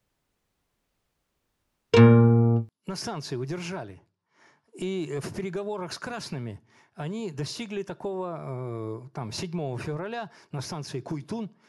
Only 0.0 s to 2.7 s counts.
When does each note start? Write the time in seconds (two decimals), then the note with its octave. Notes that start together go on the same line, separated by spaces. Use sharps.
1.94 A#2 A#4